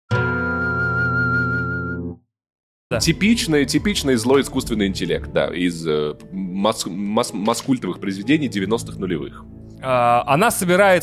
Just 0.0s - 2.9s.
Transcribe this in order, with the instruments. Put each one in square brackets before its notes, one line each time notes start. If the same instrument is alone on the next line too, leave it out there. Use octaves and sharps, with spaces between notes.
[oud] F2 B2 [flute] F6